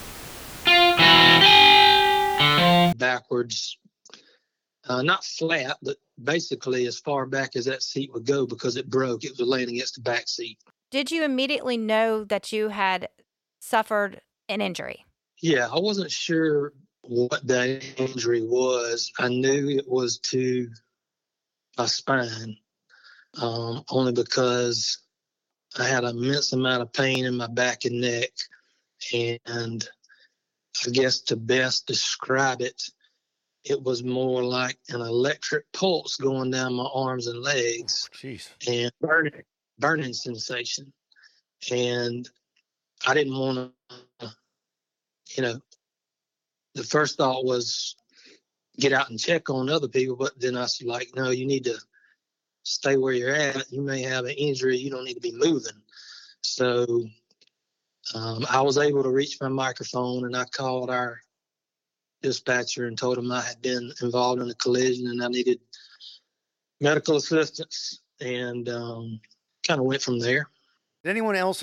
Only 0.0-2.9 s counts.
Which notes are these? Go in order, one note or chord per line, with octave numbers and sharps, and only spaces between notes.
F4
E3 F#4
G4 G#5
D3
F3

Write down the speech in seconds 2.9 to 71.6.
backwards. Uh, not flat, but basically as far back as that seat would go because it broke. It was laying against the back seat. Did you immediately know that you had suffered an injury? Yeah, I wasn't sure what that injury was. I knew it was to my spine, um, only because I had an immense amount of pain in my back and neck. And I guess to best describe it, it was more like an electric pulse going down my arms and legs oh, and burning, burning sensation. And I didn't want to, you know, the first thought was get out and check on other people, but then I was like, no, you need to stay where you're at. You may have an injury. You don't need to be moving. So um, I was able to reach my microphone and I called our dispatcher and told him I had been involved in a collision and I needed medical assistance and um, kind of went from there. Did anyone else